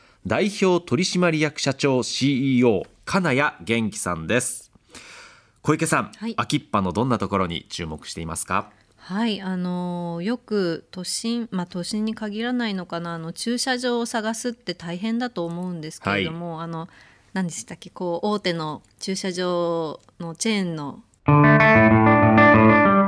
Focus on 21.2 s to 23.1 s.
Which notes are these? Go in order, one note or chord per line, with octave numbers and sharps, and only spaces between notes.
D3
A3
A3
A2
A2
D4
A2
D4
A2
D4
G3